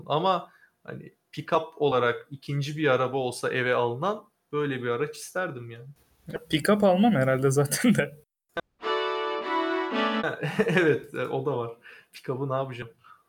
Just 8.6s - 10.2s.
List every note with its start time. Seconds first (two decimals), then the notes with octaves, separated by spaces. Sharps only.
8.81 E4 F#4 A4 D5
9.41 D4 E4 F#4 B5
9.92 A3 B3 C#4 D4 D5 E5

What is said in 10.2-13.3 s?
Evet e, o da var. Pick-up'ı ne yapacağım?